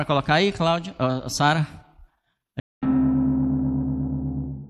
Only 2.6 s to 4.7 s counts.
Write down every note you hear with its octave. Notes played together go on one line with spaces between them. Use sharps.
D2 C#3 G#3 C4